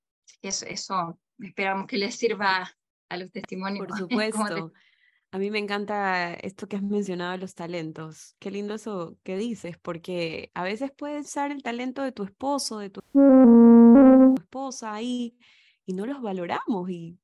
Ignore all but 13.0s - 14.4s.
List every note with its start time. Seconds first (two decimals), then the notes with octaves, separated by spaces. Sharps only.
13.15 C#4
13.29 C4
13.44 A#3
13.95 C#4
14.02 C4
14.19 C4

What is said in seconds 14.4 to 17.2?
esposa ahí, y no los valoramos. Y